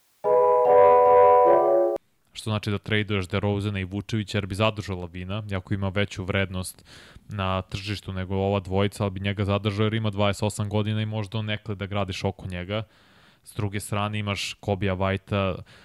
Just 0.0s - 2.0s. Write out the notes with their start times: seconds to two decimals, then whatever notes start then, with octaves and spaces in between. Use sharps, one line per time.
0.24 G#4 B4 D#5 G#5 B5
0.65 G#4 B4 D5 F#5 B5
1.05 G#4 B4 D5 F#5 B5
1.45 F4 G#4 C#5 E5 G5